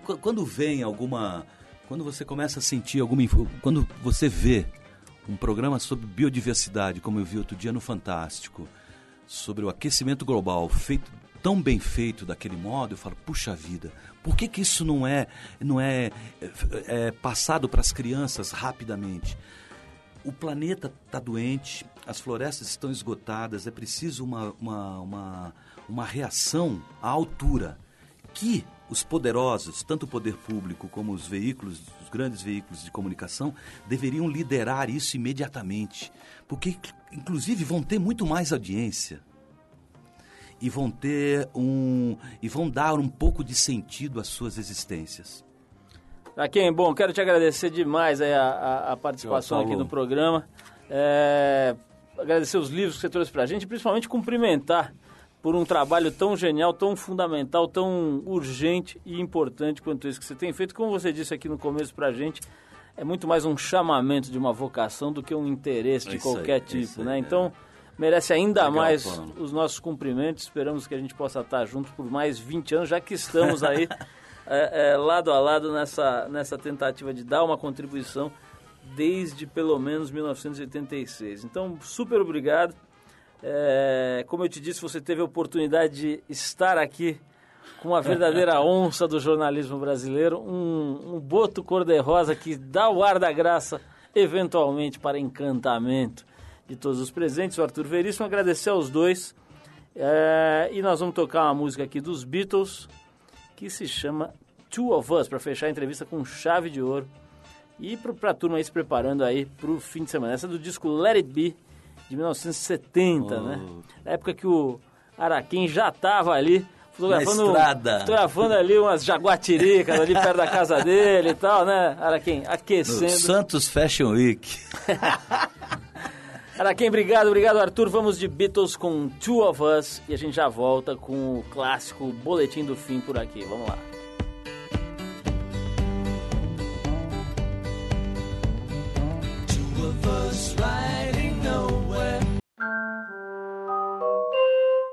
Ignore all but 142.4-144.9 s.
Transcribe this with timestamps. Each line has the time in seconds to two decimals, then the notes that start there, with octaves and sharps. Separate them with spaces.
142.60 A3 F6 G6
143.09 G3
143.68 G5 D#6
144.01 B4 D#5 C#6
144.33 C5 F7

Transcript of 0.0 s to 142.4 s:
quando vem alguma. Quando você começa a sentir alguma. Quando você vê um programa sobre biodiversidade, como eu vi outro dia no Fantástico, sobre o aquecimento global, feito tão bem feito daquele modo, eu falo, puxa vida, por que, que isso não é, não é, é, é passado para as crianças rapidamente? O planeta está doente, as florestas estão esgotadas, é preciso uma, uma, uma, uma reação à altura que os poderosos, tanto o poder público como os veículos, os grandes veículos de comunicação, deveriam liderar isso imediatamente, porque inclusive vão ter muito mais audiência e vão ter um e vão dar um pouco de sentido às suas existências. Raquel, bom, quero te agradecer demais a, a, a participação aqui no programa. É, agradecer os livros que você trouxe para a gente, principalmente cumprimentar por um trabalho tão genial, tão fundamental, tão urgente e importante quanto esse que você tem feito. Como você disse aqui no começo para a gente, é muito mais um chamamento de uma vocação do que um interesse de é qualquer aí, é tipo, né? Aí, então, é. merece ainda Legal, mais os nossos cumprimentos. Esperamos que a gente possa estar juntos por mais 20 anos, já que estamos aí é, é, lado a lado nessa, nessa tentativa de dar uma contribuição desde pelo menos 1986. Então, super obrigado. É, como eu te disse, você teve a oportunidade de estar aqui com uma verdadeira onça do jornalismo brasileiro, um, um boto cor-de-rosa que dá o ar da graça, eventualmente para encantamento de todos os presentes. O Arthur Veríssimo, agradecer aos dois. É, e nós vamos tocar uma música aqui dos Beatles que se chama Two of Us, para fechar a entrevista com chave de ouro. E para a turma aí se preparando aí para o fim de semana. Essa é do disco Let It Be de 1970, oh. né? Na época que o Araquém já estava ali fotografando, fotografando ali umas jaguatiricas ali perto da casa dele e tal, né? Araquém, aquecendo. No Santos Fashion Week. Araquém, obrigado, obrigado Arthur. Vamos de Beatles com Two of Us e a gente já volta com o clássico Boletim do Fim por aqui. Vamos lá. Two of us riding nowhere,